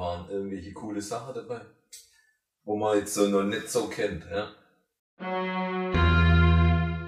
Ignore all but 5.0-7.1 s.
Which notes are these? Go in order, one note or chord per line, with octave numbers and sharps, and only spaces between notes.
F#3
E2 F4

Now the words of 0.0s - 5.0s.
Waren irgendwelche coole Sachen dabei? Wo man jetzt so noch nicht so kennt, ja?